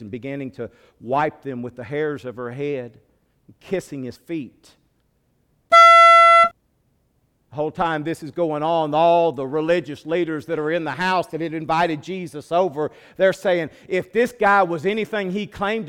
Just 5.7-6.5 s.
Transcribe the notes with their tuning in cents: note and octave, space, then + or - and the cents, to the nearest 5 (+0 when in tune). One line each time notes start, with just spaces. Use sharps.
E5 +40